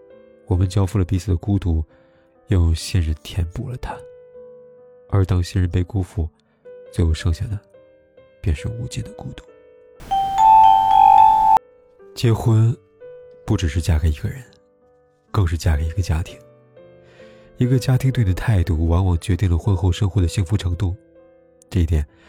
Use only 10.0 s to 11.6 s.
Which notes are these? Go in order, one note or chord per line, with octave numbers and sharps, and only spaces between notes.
G5
A5
G5
G#5
A5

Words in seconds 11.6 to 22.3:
结婚，不只是嫁给一个人，更是嫁给一个家庭。一个家庭对你的态度，往往决定了婚后生活的幸福程度。这一点，